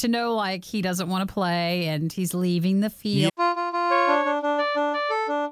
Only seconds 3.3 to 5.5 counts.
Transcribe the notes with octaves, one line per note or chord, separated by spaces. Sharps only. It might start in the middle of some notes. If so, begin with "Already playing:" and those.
F4
F4
F4
C#5
D4
D4
D4
D5
D4
D5
A4
D4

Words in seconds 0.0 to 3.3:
to know like he doesn't want to play and he's leaving the field,